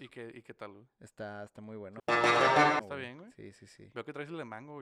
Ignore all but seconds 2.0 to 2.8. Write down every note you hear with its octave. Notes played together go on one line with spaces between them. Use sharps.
A#2
A#2
A#2
C3
D3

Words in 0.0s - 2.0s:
¿Y qué, y qué tal, güey? Está, está muy bueno.